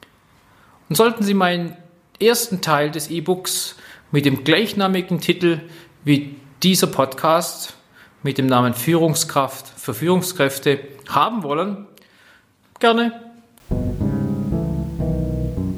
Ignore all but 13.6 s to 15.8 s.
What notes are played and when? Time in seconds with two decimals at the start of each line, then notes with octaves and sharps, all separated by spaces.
13.71 G1 F2 B2
14.01 G#2 C#3 G3
14.51 C#2 E3 A3
14.99 B1 D#3 E3
15.57 F#2